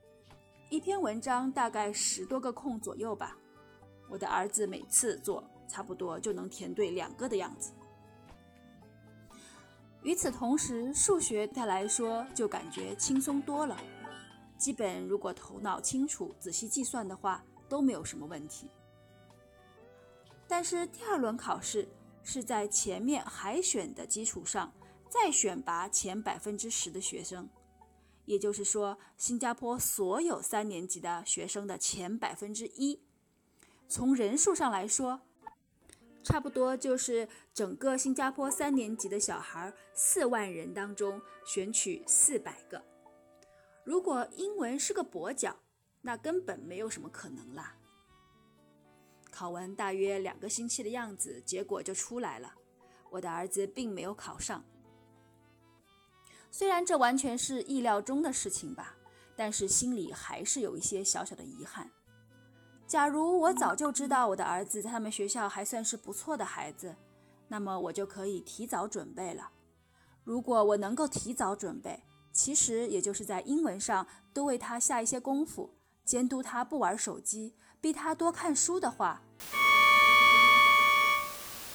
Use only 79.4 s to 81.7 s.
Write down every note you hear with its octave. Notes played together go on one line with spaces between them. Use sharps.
D5 C#6